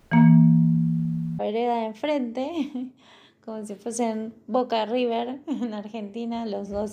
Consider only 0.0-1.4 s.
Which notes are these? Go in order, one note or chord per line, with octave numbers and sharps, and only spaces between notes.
E3 A#3